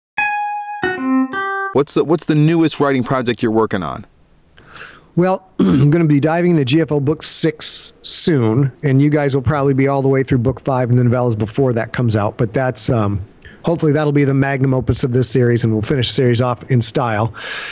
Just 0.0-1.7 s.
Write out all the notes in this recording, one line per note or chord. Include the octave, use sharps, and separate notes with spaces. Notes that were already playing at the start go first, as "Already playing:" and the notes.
G#5
F#4
C4
G4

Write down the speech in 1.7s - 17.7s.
What's the, what's the newest writing project you're working on? Well, I'm going to be diving into GFL book six soon, and you guys will probably be all the way through book five and the novellas before that comes out. But that's um, hopefully that'll be the magnum opus of this series, and we'll finish the series off in style.